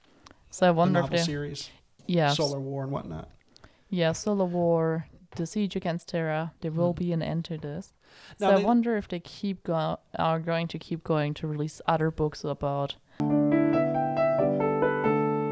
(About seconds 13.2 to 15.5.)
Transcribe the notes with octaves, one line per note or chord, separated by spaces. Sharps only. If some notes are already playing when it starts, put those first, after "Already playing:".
Already playing: D3 A3
D4
E4
D3 B3 E5
G5
E5
D3 G3 B3 D5
A4
B4
D3 A3 A4